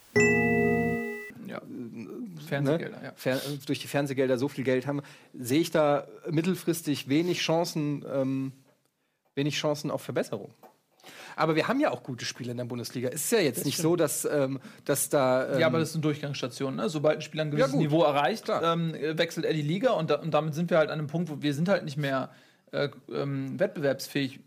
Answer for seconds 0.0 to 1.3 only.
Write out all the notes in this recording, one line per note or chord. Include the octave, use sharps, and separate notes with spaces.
E2 A#2 A#3 G#4 B6 E7